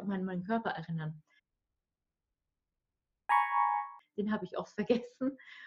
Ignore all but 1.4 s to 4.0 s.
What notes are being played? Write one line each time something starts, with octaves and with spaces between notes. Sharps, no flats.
G#5 A#5 B5 C#6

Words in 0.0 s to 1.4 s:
an meinen Körper erinnern.